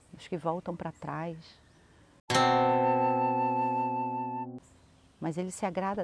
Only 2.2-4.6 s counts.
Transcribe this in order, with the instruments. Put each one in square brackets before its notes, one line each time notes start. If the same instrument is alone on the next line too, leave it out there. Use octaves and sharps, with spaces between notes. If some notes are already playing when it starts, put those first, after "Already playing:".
[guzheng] B2 C4 [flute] A5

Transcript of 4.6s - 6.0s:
mas Ele se agrada